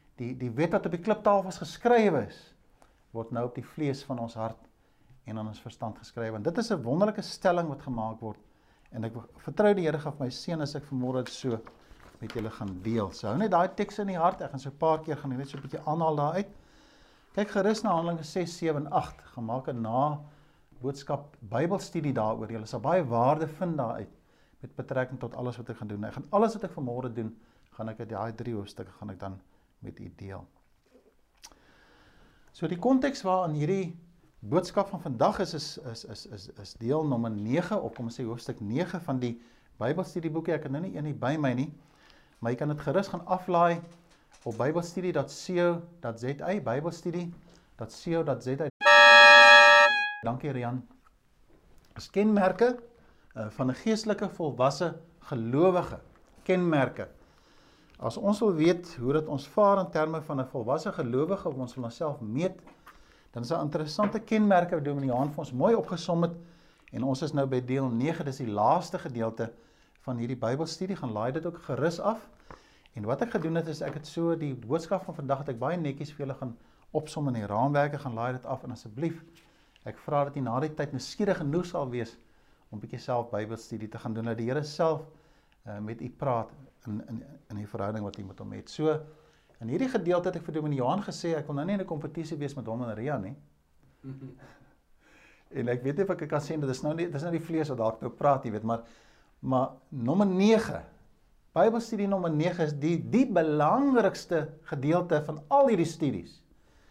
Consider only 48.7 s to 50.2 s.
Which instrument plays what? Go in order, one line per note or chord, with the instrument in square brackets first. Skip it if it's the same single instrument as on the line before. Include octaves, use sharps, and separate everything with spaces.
[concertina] D5 A#5 E6 [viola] G#5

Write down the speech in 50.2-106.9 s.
Dankie Rian. As kenmerke uh, van 'n geestelike volwasse gelowige. Kenmerke. As ons wil weet hoe dit ons vaar in terme van 'n volwasse gelowige, of ons wil onsself meet, dan is daar interessante kenmerke wat Dominee Haan vir ons mooi opgesom het en ons is nou by deel 9, dis die laaste gedeelte van hierdie Bybelstudie. Gaan laai dit ook gerus af. En wat ek gedoen het is ek het so die boodskap van vandag het ek baie netjies vir julle gaan opsom in die raamwerke gaan laai dit af en asseblief ek vra dat jy na die tyd nuuskierig genoeg sal wees om bietjie self Bybelstudie te gaan doen dat die Here self uh, met u praat in in in die verhouding wat u met hom het. So in hierdie gedeelte het ek vir Dominee Johan gesê ek wil nou nie in 'n kompetisie wees met hom en Ria nie. en ek weet nie of ek kan sê dit is nou nie dis nou die vlees wat dalk nou praat, jy weet, maar maar nommer 9 Bybelstudie nommer 9 is die die belangrikste gedeelte van al hierdie studies.